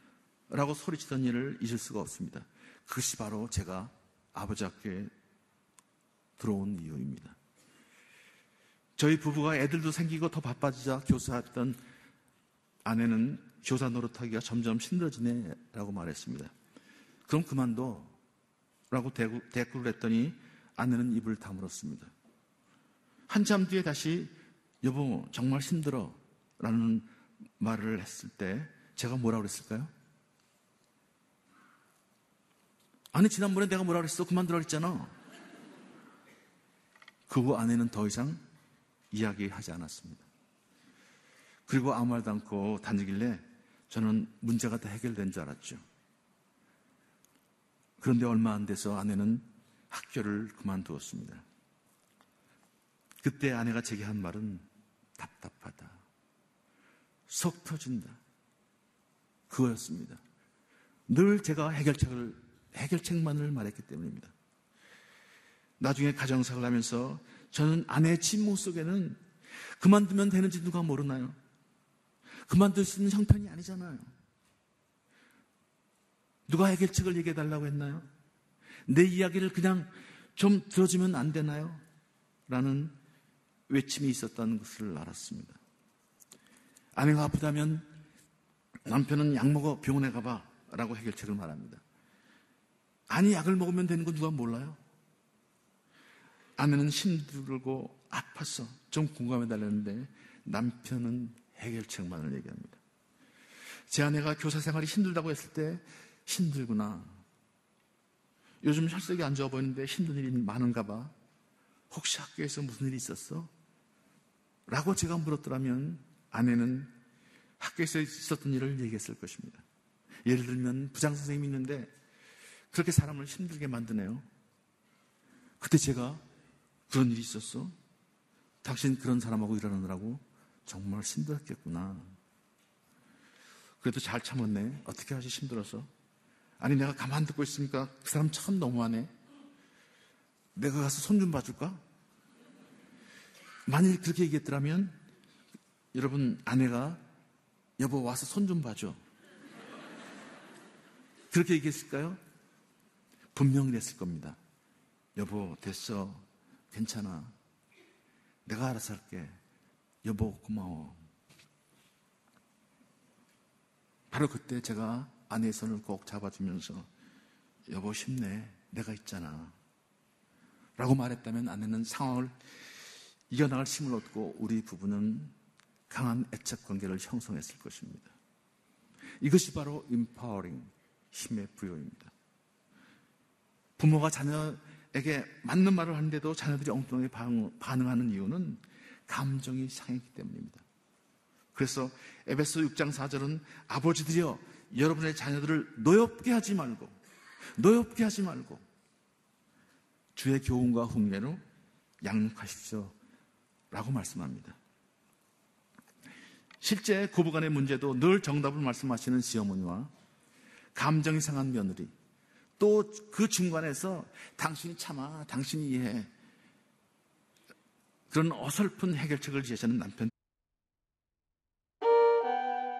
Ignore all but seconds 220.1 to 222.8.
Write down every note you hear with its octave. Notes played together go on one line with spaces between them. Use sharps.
A#4 D5
B3 G5